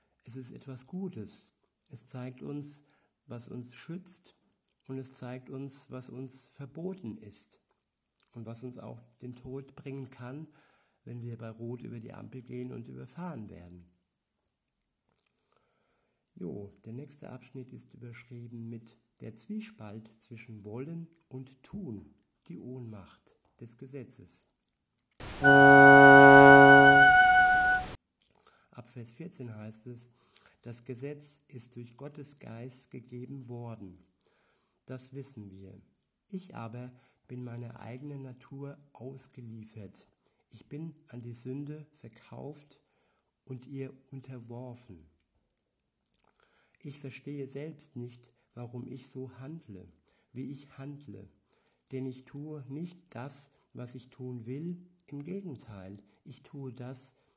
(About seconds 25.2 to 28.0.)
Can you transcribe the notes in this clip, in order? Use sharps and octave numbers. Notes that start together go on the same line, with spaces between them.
C#3 F#5 F#6